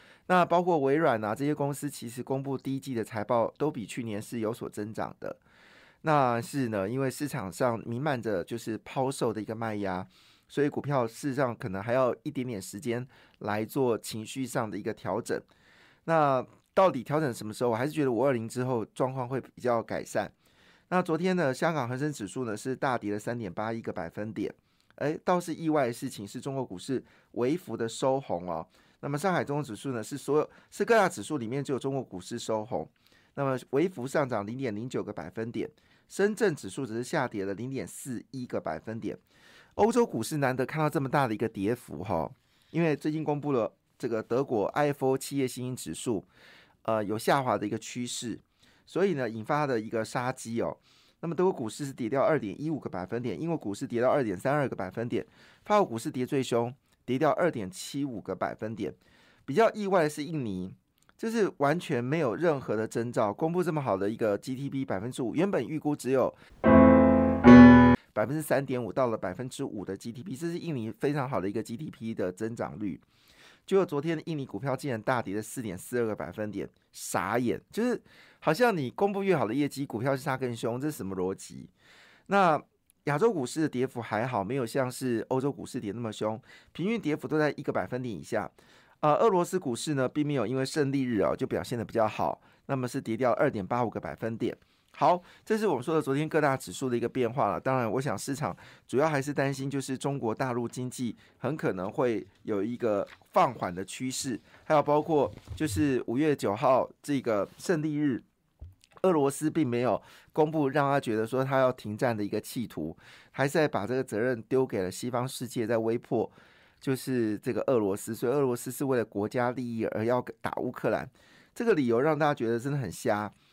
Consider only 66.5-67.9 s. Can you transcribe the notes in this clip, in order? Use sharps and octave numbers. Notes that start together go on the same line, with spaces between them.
F2 E3 A3 C4
E2 B2 B3